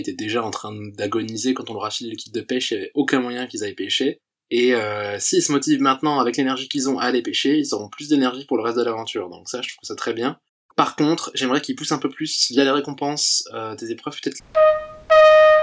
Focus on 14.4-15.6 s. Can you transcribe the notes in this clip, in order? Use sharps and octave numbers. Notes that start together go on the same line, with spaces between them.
D#5
D#5